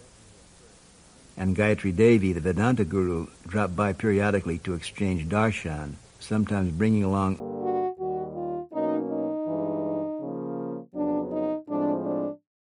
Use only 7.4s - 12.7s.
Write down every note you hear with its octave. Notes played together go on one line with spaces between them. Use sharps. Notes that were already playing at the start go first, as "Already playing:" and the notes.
Already playing: G2 D3 G3 A#3
F#4
D#2 D#3 G3 F#4
F4
B2 F#3 A#3 C#4 D#4
D#4
G2 E3 G#3
C#3 F3 A#3 C#4
F2 C#3 F#3 B3 D4
D#4
A2 F3 G#3 C4 D4
D4